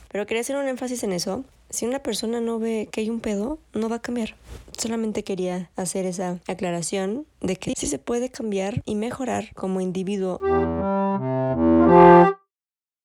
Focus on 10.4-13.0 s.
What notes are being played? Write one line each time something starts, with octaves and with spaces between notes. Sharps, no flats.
E2 G4
G3
C3
E2
F4
F3 G4